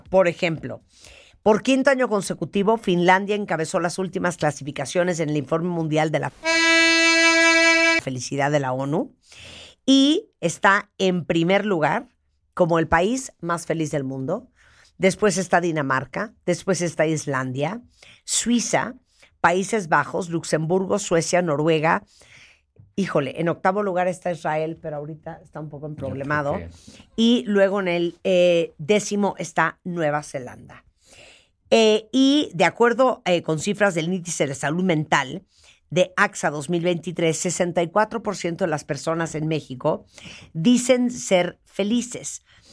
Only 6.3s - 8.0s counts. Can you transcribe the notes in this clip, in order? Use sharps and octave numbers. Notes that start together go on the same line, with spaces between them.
E4